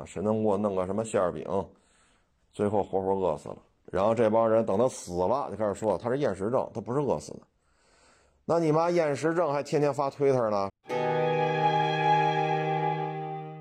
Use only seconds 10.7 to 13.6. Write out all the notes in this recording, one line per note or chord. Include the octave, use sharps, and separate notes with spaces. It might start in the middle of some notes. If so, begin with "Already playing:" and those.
B2 D#3 G4 A4 D#5 G#5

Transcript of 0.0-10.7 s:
谁能给我弄个什么馅饼？最后活活饿死了。然后这帮人等他死了就开始说他是厌食症，他不是饿死的。那你妈厌食症还天天发推特呢？